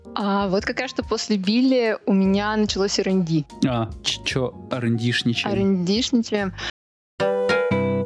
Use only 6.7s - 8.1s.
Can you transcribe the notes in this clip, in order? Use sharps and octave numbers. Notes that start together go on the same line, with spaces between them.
G3 B4
A#4 F5 G#5
G2 C3 E4 B4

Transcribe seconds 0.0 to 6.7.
А вот как раз что после Билли у меня началось R&D. А, чё, рндишничаем? R&D-шничаем.